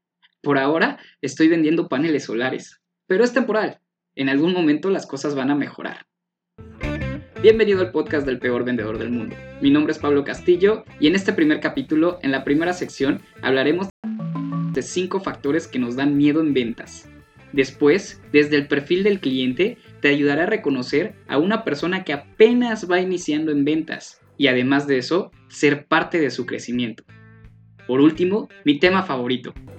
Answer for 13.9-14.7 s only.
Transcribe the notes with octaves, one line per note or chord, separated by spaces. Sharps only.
A3
E3
C#4
E3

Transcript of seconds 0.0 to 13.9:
por ahora estoy vendiendo paneles solares, pero es temporal. En algún momento las cosas van a mejorar. Bienvenido al podcast del peor vendedor del mundo. Mi nombre es Pablo Castillo y en este primer capítulo, en la primera sección, hablaremos